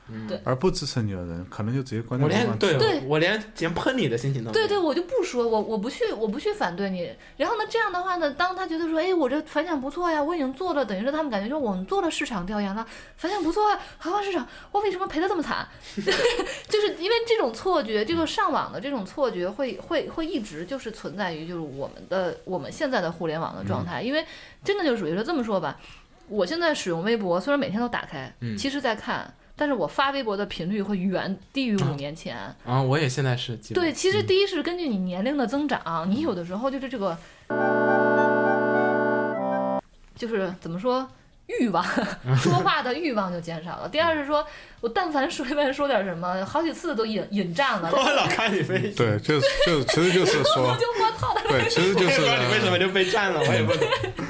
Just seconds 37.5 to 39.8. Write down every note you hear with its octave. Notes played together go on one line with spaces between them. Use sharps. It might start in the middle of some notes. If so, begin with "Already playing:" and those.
Already playing: B2 A3 D4
G5
G5
A5
G5
F#5
C3 G3 C4 E5
G5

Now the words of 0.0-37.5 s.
对而不支持你的人，可能就直接关掉我连对对我连连喷你的心情都没有对对，我就不说，我我不去，我不去反对你。然后呢，这样的话呢，当他觉得说，哎，我这反响不错呀，我已经做了，等于说他们感觉说我们做了市场调研了，反响不错啊，豪华市场，我为什么赔的这么惨？就是因为这种错觉，这个上网的这种错觉会会会一直就是存在于就是我们的我们现在的互联网的状态，因为真的就属于说这么说吧，我现在使用微博，虽然每天都打开，其实在看。但是我发微博的频率会远低于五年前，啊，我也现在是对，其实第一是根据你年龄的增长，你有的时候就是这个，